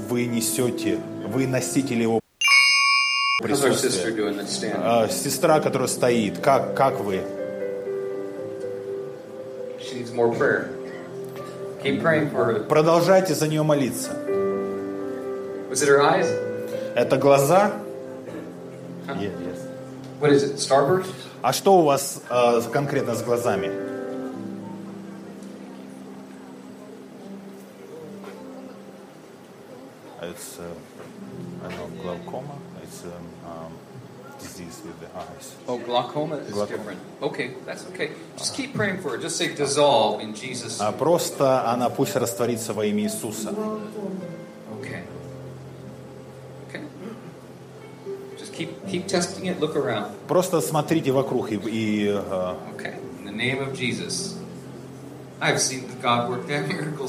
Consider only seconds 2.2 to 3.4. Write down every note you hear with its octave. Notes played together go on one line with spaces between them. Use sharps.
C#6 C#7 D7 F7